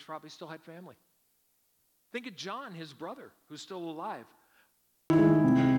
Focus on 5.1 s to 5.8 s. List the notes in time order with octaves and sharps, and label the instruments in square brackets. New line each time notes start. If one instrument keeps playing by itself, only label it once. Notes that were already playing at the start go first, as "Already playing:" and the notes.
Already playing: [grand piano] D#3 E4
G#3
C3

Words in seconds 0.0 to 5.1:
probably still had family. Think of John, his brother, who's still alive.